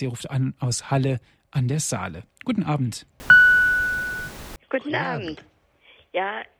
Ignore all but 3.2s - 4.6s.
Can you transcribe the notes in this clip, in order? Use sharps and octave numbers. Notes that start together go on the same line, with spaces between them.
F#6